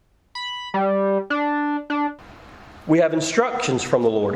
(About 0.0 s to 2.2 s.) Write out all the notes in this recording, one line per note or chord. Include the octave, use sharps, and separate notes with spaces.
B5
G3
D4
D4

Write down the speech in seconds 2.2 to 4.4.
we have instructions from the Lord.